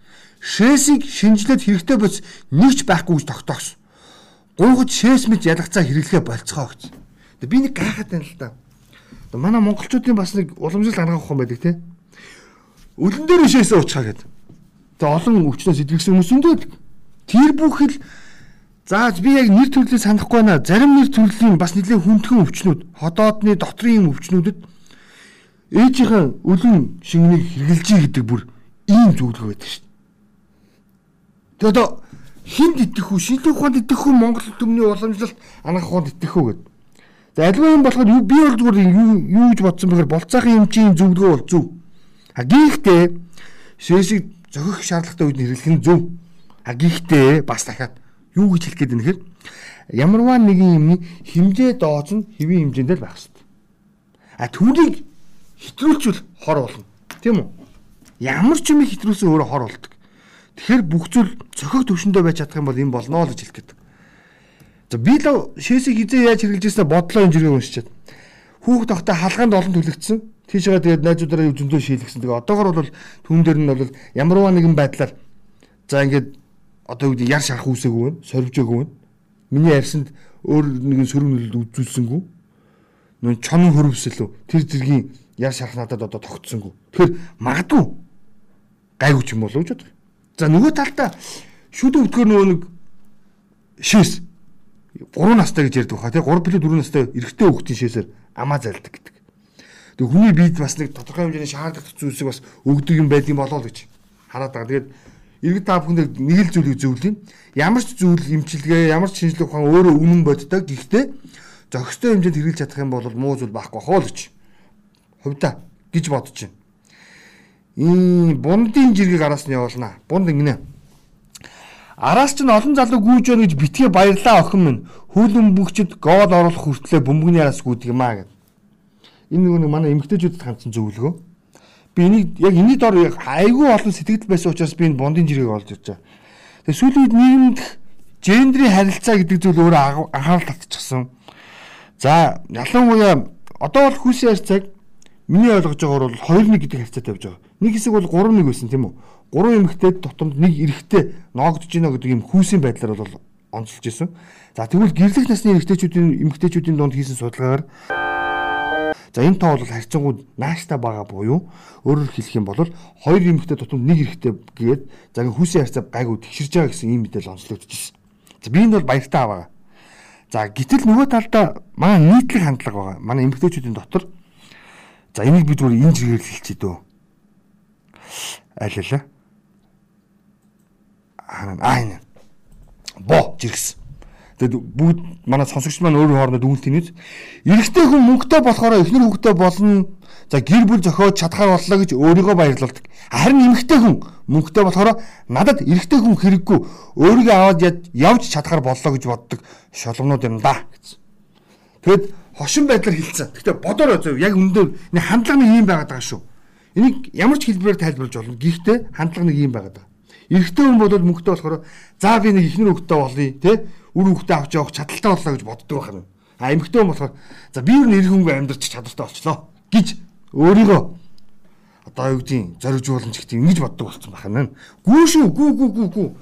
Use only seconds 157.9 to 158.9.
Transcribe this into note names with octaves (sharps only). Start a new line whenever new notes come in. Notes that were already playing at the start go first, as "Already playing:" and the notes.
Already playing: F2 D3 F3 G5
D#3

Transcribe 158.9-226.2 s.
за энэ тоо бол харьцангуй нааштай байгаа буюу өөрөөр хэлэх юм бол хоёр эмэгтэй дотор нэг эрэгтэй гээд за ингэ хүүсийн харьцаа гайгүй тэгширж байгаа гэсэн ийм мэдээлэл онцлогдож байна. За би энэ бол баяртай аваа. За гэтэл нөгөө талдаа манай нийтлэг хандлага байгаа. Манай эмэгтэйчүүдийн дотор За энийг би зүгээр энэ зэрэгээр хэлчихье дөө. Айлалаа. Аа энэ. Бо жиргсэн. Тэгэд бүгд манай сонсогч маань өөр хоорондоо дүгнэлтийн үз. Эрэгтэй хүн мөнгөтэй болохоор эхнэр хүүхдээ болно. За гэр бүл зохиож чадхаар боллоо гэж өөрийгөө баярлуулдаг. Харин эмэгтэй хүн мөнгөтэй болохоор надад эрэгтэй хүн хэрэггүй өөрийгөө аваад явж чадхаар боллоо гэж боддог шоломнууд юм да гэсэн. Тэгэд хошин байдлаар хилцсэн. Гэхдээ бодорой зөв яг өндөө энэ хандлага нэг юм байгаад байгаа шүү. Энийг ямар ч хэлбэрээр тайлбарлаж болно. Гэхдээ хандлага нэг юм байгаад байгаа. Эрэгтэй хүн бол мөнгөтэй болохоор за би нэг ихнэр хөвгтэй болъё те үр хөвгтэй авч явах чадaltaй боллоо гэж боддог байна. А эмэгтэй хүн болохоор за би юу нэр хөнгө амьдрч чадaltaй болчлоо гэж өөрийгөө одоо юу гэдгийг зоригжуулан ч гэдэг ингэж боддог болсон байна. Гүү шүү гүү гүү гүү гүү.